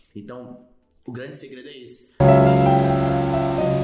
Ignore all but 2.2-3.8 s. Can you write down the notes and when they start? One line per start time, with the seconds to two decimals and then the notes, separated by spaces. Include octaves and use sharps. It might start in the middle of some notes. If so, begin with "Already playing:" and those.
Already playing: C#2 C#3 F#3 C#5
2.28 E5
2.47 F5
2.66 G5
2.84 G5
3.08 F5
3.33 E5
3.58 C#3 F#3 D#5